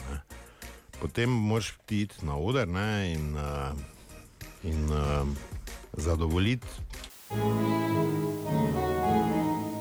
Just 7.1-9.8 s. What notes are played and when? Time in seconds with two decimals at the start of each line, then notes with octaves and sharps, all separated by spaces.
7.31 A1 A2 E3 G#3 G#4
7.60 E4
7.89 G#2 D#3 G#3
8.45 D#2 C#3 F#3 A3 D#4
8.75 F#4
9.03 A1 G#2 E3 A3 G#4
9.32 D#4